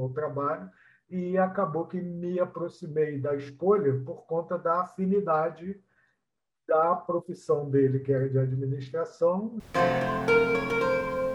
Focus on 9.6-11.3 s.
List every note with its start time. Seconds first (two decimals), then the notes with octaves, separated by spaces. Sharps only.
9.74 F2 C3 F#3 A3 C5
10.01 C5
10.28 A#4
10.55 C#5
10.70 A#4
10.81 C5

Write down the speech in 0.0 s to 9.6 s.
ao trabalho, e acabou que me aproximei da escolha por conta da afinidade da profissão dele, que era de administração,